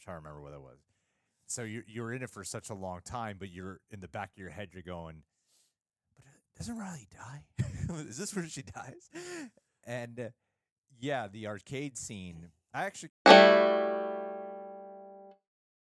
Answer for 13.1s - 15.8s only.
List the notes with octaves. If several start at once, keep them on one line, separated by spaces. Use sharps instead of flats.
G3 A3 E4 F#4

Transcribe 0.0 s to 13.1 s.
trying to remember what it was so you're, you're in it for such a long time but you're in the back of your head you're going but uh, doesn't Riley die? Is this where she dies? And uh, yeah, the arcade scene. I actually